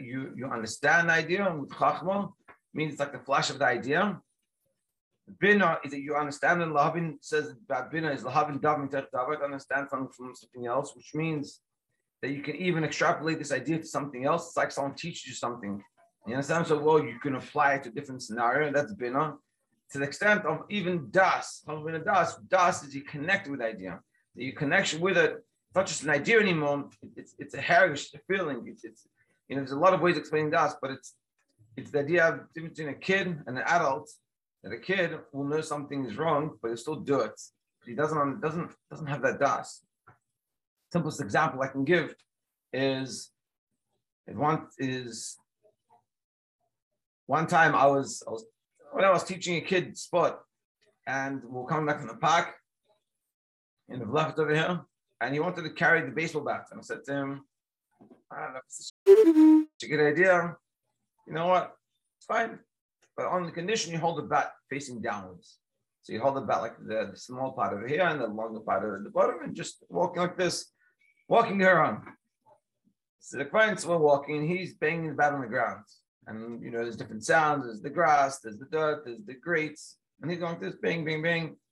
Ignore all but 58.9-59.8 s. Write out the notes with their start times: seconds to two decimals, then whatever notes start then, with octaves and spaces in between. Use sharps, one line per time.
59.07 G4
59.16 A4
59.25 E4
59.34 D#4